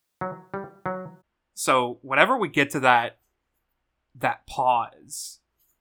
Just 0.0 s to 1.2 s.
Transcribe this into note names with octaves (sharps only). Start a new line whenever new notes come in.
F#3
G3
F#3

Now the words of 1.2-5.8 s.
So whenever we get to that that pause,